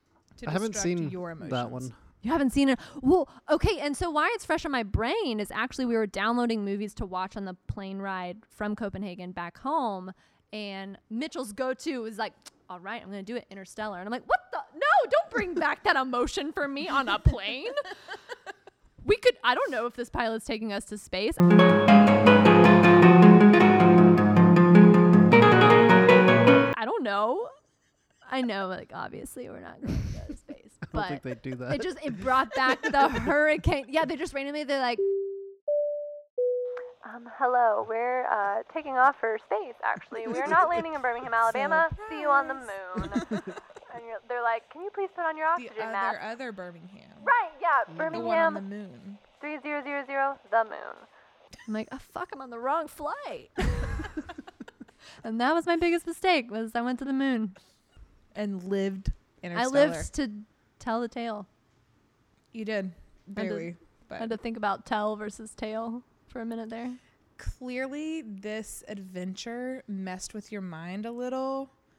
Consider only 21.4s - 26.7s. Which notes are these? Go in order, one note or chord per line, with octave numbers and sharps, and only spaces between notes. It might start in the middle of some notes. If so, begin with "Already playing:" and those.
Already playing: F3
G#3
C#5
G#2
G#3 F5
G#2 C#5
G#2 B4
F3 G#4
G#2 F4
F3 F4
F3 F#4
G#3
G#3
F4
G#2 F#4
F3
G#2
G#2
F3
F3
G#3
F3
G#2
A#2 A#4
G#4
A#2 F#4
G#4
A#3
F#3 A#4
F#3 B4
A#2 C#5
C#4 B4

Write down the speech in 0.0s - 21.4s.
to I haven't seen your emotions. that one. You haven't seen it? Well, okay. And so why it's fresh on my brain is actually we were downloading movies to watch on the plane ride from Copenhagen back home, and Mitchell's go-to was like, "All right, I'm gonna do it, Interstellar," and I'm like, "What the? No! Don't bring back that emotion for me on a plane." we could. I don't know if this pilot's taking us to space.